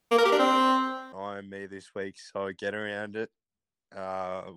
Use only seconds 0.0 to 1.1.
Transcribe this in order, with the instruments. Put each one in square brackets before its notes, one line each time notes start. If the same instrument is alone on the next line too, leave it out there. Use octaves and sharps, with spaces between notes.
[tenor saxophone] A#3
A#4
G4
D4
C4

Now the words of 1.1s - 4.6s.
I am me this week, so get around it. Uh,